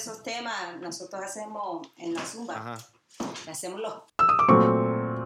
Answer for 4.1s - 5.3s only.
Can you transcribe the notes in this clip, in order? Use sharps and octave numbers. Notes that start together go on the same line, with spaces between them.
E6
D#6
D6
A#2 F#3 A3 C4 C#6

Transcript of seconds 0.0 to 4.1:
esos temas nosotros hacemos en la zumba. Ajá. Le hacemos los